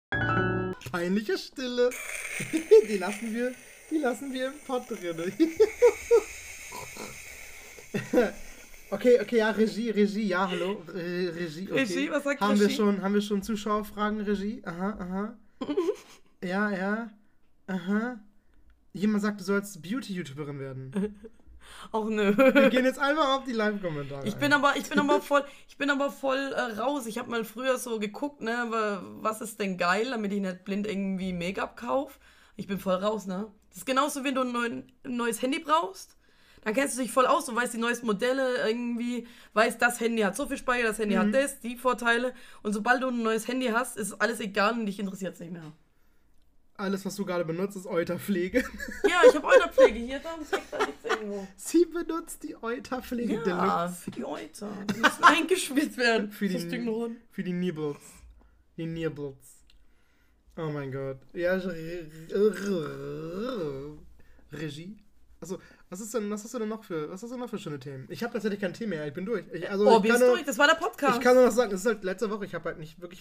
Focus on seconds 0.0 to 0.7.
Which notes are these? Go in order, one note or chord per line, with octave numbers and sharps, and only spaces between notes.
A#1 G#6
F#6
E6
F#3 F#6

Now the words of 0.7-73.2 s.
peinliche Stille. Die lassen wir, die lassen wir im Pott drin. Okay, okay, ja, Regie, Regie, ja, hallo, Re Regie, okay. Regie, was sagt haben Wir Regie? schon, haben wir schon Zuschauerfragen, Regie? Aha, aha. ja, ja, aha. Jemand sagt, du sollst Beauty-YouTuberin werden. Auch nö. Wir gehen jetzt einfach auf die Live-Kommentare. Ich bin aber, ich bin aber voll, ich bin aber voll äh, raus. Ich habe mal früher so geguckt, ne, wa- was ist denn geil, damit ich nicht blind irgendwie Make-up kaufe. Ich bin voll raus, ne? Das ist genauso, wenn du ein, neuen, ein neues Handy brauchst. Dann kennst du dich voll aus, du weißt die neuesten Modelle irgendwie, weißt, das Handy hat so viel Speicher, das Handy Mhm. hat das, die Vorteile. Und sobald du ein neues Handy hast, ist alles egal und dich interessiert es nicht mehr. Alles, was du gerade benutzt, ist Euterpflege. Ja, ich habe Euterpflege hier, da liegt da nichts irgendwo. Sie benutzt die Euterpflege Ja, Deluxe. für die Euter. Die müssen eingeschwitzt werden. Für die, für die Nibbles. Die Nibbles. Oh mein Gott. Ja, Regie. Also, was ist denn, was hast du denn noch für, was hast du noch für schöne Themen? Ich habe tatsächlich kein Thema mehr, ich bin durch. Ich, also, Oh, ich bist durch? Das war der Podcast. Ich kann nur noch sagen, es ist halt letzte Woche, ich habe halt nicht wirklich